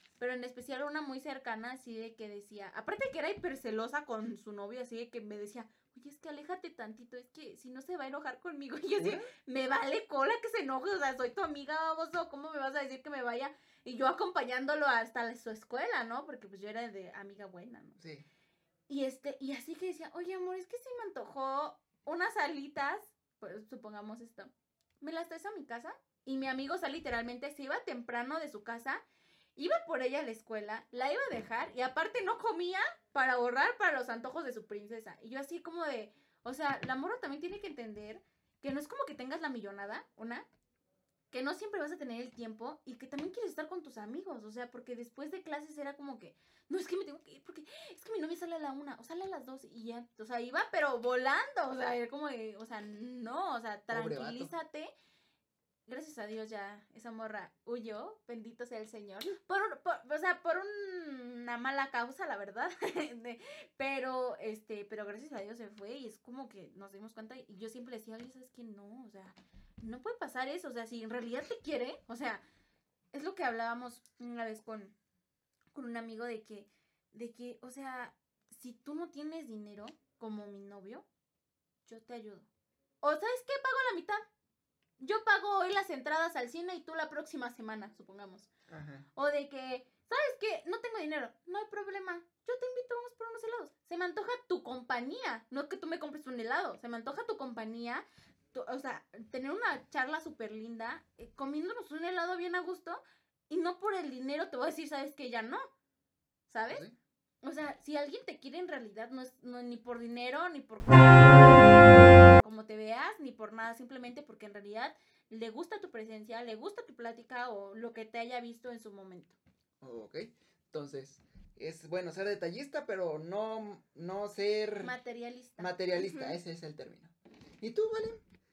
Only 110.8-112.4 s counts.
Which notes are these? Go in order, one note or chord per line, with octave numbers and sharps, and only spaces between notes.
C3 F3 C4 F4
C#3
G#2
F#2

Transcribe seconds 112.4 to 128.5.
cómo te veas, ni por nada, simplemente porque en realidad le gusta tu presencia, le gusta tu plática o lo que te haya visto en su momento. Ok, entonces, es bueno ser detallista, pero no, no ser... Materialista. Materialista, ese es el término. ¿Y tú, Valen?